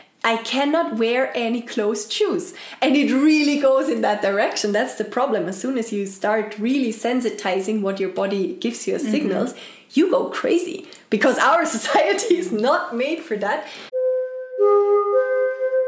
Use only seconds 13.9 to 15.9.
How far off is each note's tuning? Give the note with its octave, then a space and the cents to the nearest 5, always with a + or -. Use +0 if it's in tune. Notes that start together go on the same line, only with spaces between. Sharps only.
C5 -35
G#4 -30
C5 -25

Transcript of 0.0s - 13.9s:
I cannot wear any closed shoes. And it really goes in that direction. That's the problem. As soon as you start really sensitizing what your body gives you as Mm-hmm. signals, you go crazy because our society is not made for that.